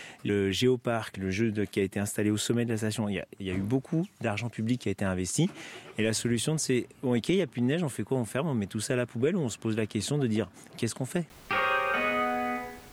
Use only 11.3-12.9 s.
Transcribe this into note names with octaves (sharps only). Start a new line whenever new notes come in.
G4 G#4 A#4 C5 C#5
B3 G#4 D#5 F#5